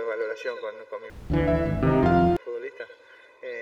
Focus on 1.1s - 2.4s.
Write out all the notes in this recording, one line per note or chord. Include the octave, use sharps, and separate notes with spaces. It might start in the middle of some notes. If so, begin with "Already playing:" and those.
D2 D3 E3
E5
G#1
C3 D#3 D#4
F2 F4 F5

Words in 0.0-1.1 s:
valoración con, con mi